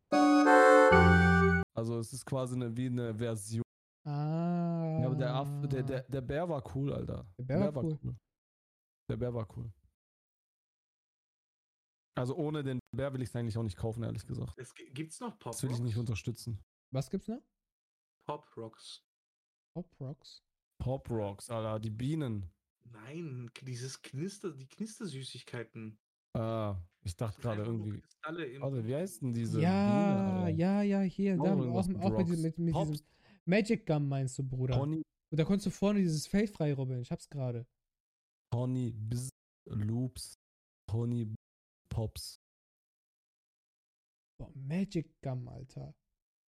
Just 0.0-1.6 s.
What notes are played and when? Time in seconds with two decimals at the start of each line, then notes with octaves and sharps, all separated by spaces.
0.12 D4 C#5 F#5 D#6
0.45 F#4 A4 C5
0.91 F2 G4 F#6 C#7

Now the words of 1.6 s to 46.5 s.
Also es ist quasi eine, wie eine Version. Ah. Ja, aber der Affe, der, der, der Bär war cool, Alter. Der Bär war cool. Der Bär war cool. Also ohne den Bär will ich es eigentlich auch nicht kaufen, ehrlich gesagt. Es gi- gibt's noch Pop Das will ich nicht unterstützen. Was gibt's noch? Pop Rocks. Pop Rocks. Pop Rocks, Alter, die Bienen. Nein, dieses Knister, die Knistersüßigkeiten. Ah, ich dachte gerade irgendwie. Kristalle im Warte, wie heißt denn diese ja, Biene, ja, ja, hier. Da, auch, mit auch mit, mit, mit diesem Magic Gum meinst du, Bruder. Pony, Und da konntest du vorne dieses Feld frei rubbeln. Ich hab's gerade. Pony, Bzz, Loops, Pony, Pops. Boah, Magic Gum, Alter.